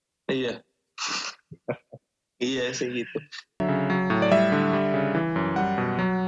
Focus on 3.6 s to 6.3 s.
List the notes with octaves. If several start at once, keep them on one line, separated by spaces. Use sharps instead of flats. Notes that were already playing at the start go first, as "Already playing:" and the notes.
Already playing: D3 F#3 E5
C#3
F#3
A2
D5
G3 E5
D3
G3
C#3
E3
F#2
G3 F#5
B2
F#3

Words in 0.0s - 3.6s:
Iya. iya sih gitu